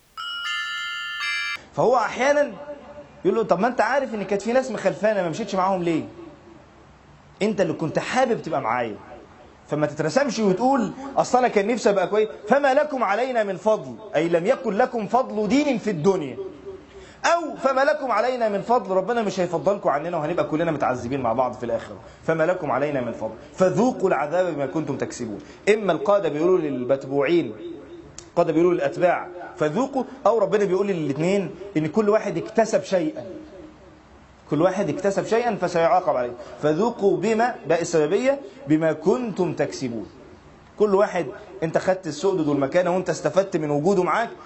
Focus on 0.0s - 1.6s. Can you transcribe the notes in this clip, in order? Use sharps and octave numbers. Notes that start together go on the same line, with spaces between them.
E6 F6
D#6 A6 C7 F7 G7
G7
D6 G#6 C7 D7 F#7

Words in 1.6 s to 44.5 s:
فهو أحيانا يقول له طب ما أنت عارف إن كانت في ناس مخلفانا ما مشيتش معاهم ليه؟ أنت اللي كنت حابب تبقى معايا. فما تترسمش وتقول أصل أنا كان نفسي أبقى كويس. فما لكم علينا من فضل أي لم يكن لكم فضل دين في الدنيا. أو فما لكم علينا من فضل ربنا مش هيفضلكم عننا وهنبقى كلنا متعذبين مع بعض في الآخرة. فما لكم علينا من فضل. فذوقوا العذاب بما كنتم تكسبون. إما القادة بيقولوا للمتبوعين قادة بيقولوا للأتباع فذوقوا. أو ربنا بيقول للاثنين إن كل واحد اكتسب شيئا. كل واحد اكتسب شيئا فسيعاقب عليه. فذوقوا بما باء السببية بما كنتم تكسبون. كل واحد أنت خدت السؤدد والمكانه وأنت استفدت من وجوده معاك